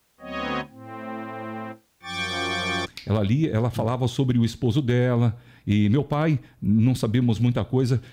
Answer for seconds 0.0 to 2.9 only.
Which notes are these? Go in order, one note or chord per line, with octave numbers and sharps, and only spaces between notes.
D2 F#3 B3 C4 C#5 D#5
A2 C4
F#2 F3 G5 C#6 D6 A6